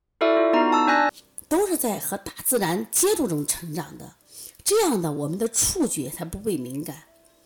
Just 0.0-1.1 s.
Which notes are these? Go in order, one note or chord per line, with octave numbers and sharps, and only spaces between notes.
E4 F#4 A4 D5 E5
F4
B3 D#4 F#4 A#5
A5 E6
D4 D5 G#5 F#6 A#6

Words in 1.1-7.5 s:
都是在和大自然接触中成长的，这样的我们的触觉才不会敏感。